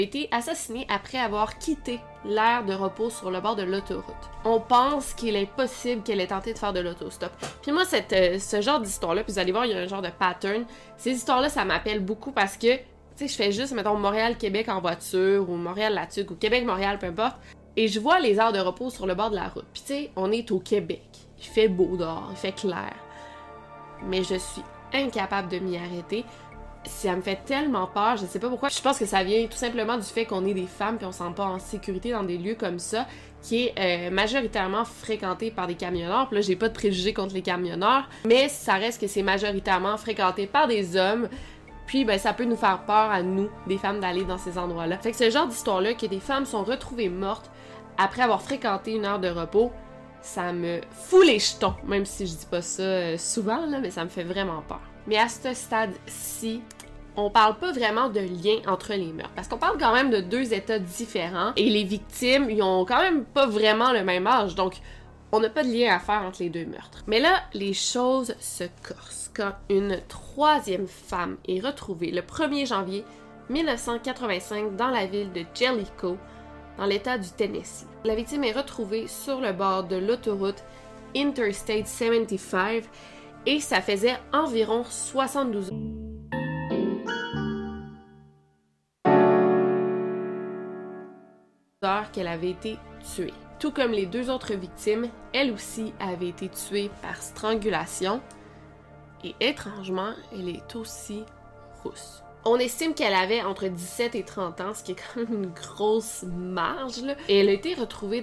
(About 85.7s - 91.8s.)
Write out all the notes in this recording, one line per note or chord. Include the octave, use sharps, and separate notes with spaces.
D2 A3
D#2 C4 A5 A#5
F#3 G3 A3 A#3 C4 E4
A4 A#4 F#6 G#6
D2 G4
C#3 F#3 A3 D4 F#4